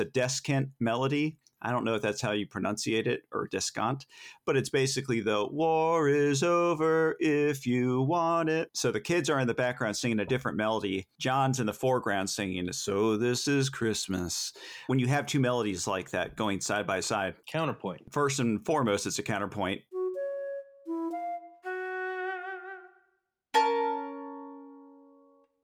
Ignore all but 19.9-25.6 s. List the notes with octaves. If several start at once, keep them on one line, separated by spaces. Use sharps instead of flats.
F#4
C#5
E4
F5
F#4
C#4 A#4 A5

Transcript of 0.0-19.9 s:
descant melody I don't know if that's how you pronunciate it or discount, but it's basically the war is over if you want it. So the kids are in the background singing a different melody. John's in the foreground singing, So this is Christmas. When you have two melodies like that going side by side, counterpoint. First and foremost, it's a counterpoint.